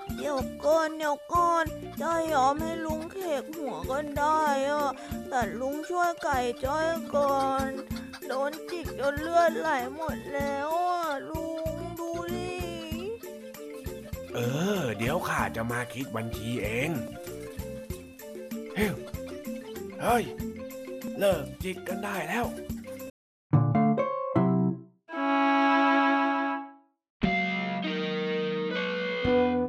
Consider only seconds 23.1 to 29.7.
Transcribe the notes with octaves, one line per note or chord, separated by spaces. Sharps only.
A#2 D3
D3 A3 F5
C5 C#5
C3 F#3 E4 C6
C#4 E4
C#2 F#3 G#3 A#3 F5
D#4 A#4
B4 C#5
E2 B3 D4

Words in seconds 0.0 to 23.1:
เดี๋ยวก่อนเดี๋ยวก่อนจ้อยยอมให้ลุงเคกหัวก็ได้อะแต่ลุงช่วยไก่จ้อยก่อนโดนจิกจนเลือดไหลหมดแล้วอะลุงเออ เดี๋ยวข้าจะมาคิดบัญชีเองเฮ้ยเฮ้ยเลิกจิกกันได้แล้ว